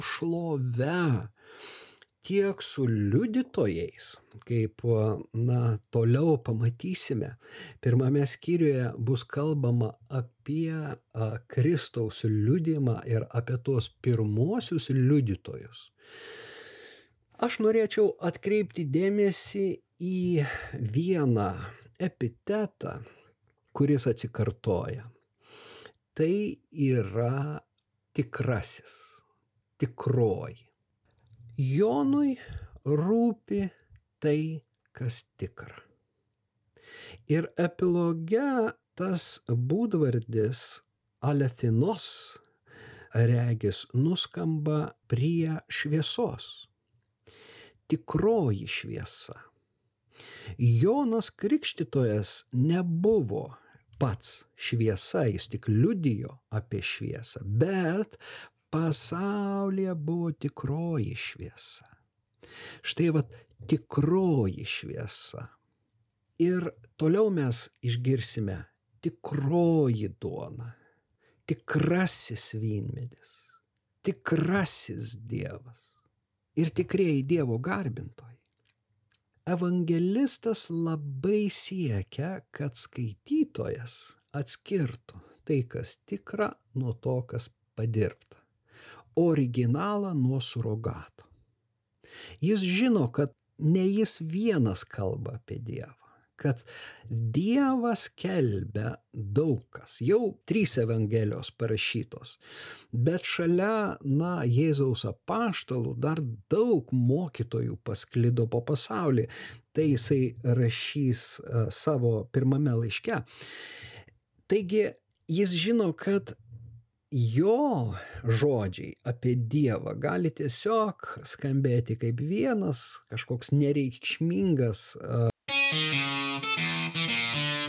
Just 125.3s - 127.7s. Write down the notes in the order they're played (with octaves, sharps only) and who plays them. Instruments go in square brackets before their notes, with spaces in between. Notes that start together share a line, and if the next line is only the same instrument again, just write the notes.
[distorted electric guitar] C#4
D#3
C#3
A4
E2
E3
A#2
D3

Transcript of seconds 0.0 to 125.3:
šlove, tiek su liudytojais, kaip, na, toliau pamatysime. Pirmame skyriuje bus kalbama apie a, Kristaus liudymą ir apie tuos pirmosius liudytojus. Aš norėčiau atkreipti dėmesį į vieną epitetą, kuris atsikartoja. Tai yra tikrasis, tikroji. Jonui rūpi tai, kas tikra. Ir epiloge tas būdvardis alethinos regis nuskamba prie šviesos. Tikroji šviesa. Jonas Krikštytojas nebuvo pats šviesa, jis tik liudijo apie šviesą, bet pasaulyje buvo tikroji šviesa. Štai va tikroji šviesa. Ir toliau mes išgirsime tikroji duona, tikrasis vynmedis, tikrasis Dievas ir tikrieji Dievo garbintojai evangelistas labai siekia, kad skaitytojas atskirtų tai, kas tikra, nuo to, kas padirbta. Originalą nuo surogato. Jis žino, kad ne jis vienas kalba apie Dievą kad Dievas kelbia daug kas. Jau trys Evangelijos parašytos. Bet šalia, na, Jėzaus apaštalų dar daug mokytojų pasklido po pasaulį. Tai jisai rašys uh, savo pirmame laiške. Taigi jis žino, kad jo žodžiai apie Dievą gali tiesiog skambėti kaip vienas kažkoks nereikšmingas